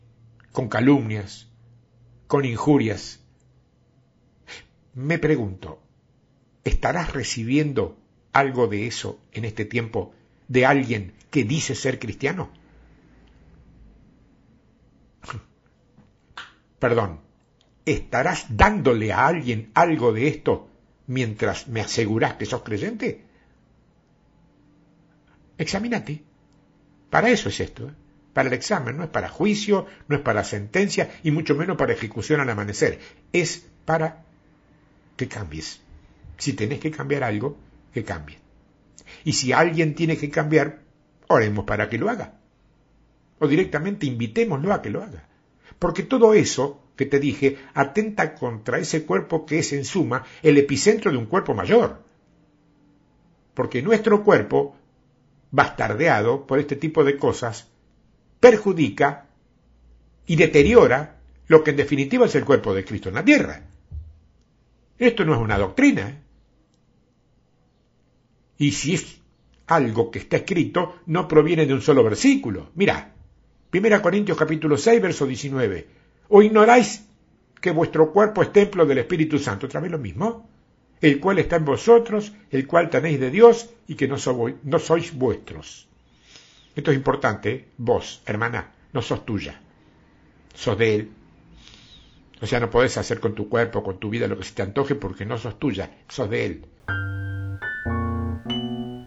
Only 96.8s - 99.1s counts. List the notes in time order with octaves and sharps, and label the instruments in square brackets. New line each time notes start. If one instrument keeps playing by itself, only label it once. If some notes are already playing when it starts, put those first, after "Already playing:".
[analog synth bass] G2 [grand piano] F6 G6
[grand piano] F#6 A6
[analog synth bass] F2 [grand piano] A#2 C#6
[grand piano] B2 F#7 [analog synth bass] A#3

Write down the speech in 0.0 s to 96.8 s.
con calumnias, con injurias. Me pregunto, ¿estarás recibiendo algo de eso en este tiempo de alguien que dice ser cristiano? Perdón, ¿estarás dándole a alguien algo de esto mientras me aseguras que sos creyente? Examínate. Para eso es esto. ¿eh? para el examen, no es para juicio, no es para sentencia y mucho menos para ejecución al amanecer. Es para que cambies. Si tenés que cambiar algo, que cambie. Y si alguien tiene que cambiar, oremos para que lo haga. O directamente invitémoslo a que lo haga. Porque todo eso que te dije atenta contra ese cuerpo que es en suma el epicentro de un cuerpo mayor. Porque nuestro cuerpo, bastardeado por este tipo de cosas, perjudica y deteriora lo que en definitiva es el cuerpo de Cristo en la tierra. Esto no es una doctrina. ¿eh? Y si es algo que está escrito, no proviene de un solo versículo. Mira, 1 Corintios capítulo 6, verso 19. ¿O ignoráis que vuestro cuerpo es templo del Espíritu Santo? Otra vez lo mismo. El cual está en vosotros, el cual tenéis de Dios y que no, no sois vuestros. Esto es importante. ¿eh? Vos, hermana, no sos tuya. Sos de Él. O sea, no podés hacer con tu cuerpo, con tu vida lo que se te antoje porque no sos tuya, sos de Él.